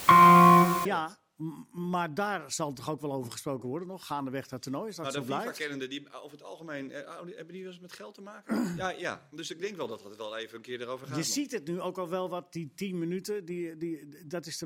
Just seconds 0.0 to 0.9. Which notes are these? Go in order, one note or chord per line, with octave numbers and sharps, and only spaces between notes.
F3 F#4 C6 C#6